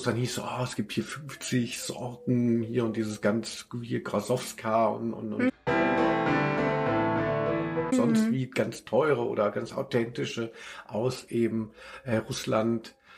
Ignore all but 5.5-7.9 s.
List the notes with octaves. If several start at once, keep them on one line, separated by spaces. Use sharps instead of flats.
B2 G3 C4 E4
E3 A3 C4
D3 G3 D4
D3 A3 C4
A2 E3 A3
D3 A3 D4
E3 B3 E4
B2 B3